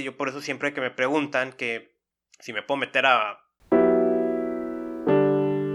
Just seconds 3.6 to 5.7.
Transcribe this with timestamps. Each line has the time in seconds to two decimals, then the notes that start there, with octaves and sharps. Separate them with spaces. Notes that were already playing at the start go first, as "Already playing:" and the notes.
3.72 F#3 B3 E4 G4
5.07 D3 G3 D4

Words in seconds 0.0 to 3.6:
Yo por eso siempre que me preguntan que si me puedo meter a,